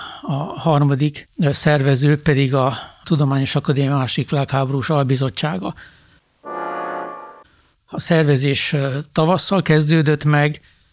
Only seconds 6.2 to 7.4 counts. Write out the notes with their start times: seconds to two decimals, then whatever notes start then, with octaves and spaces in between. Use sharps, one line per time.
6.44 B2 F3 G#3 A#3 C#4 D4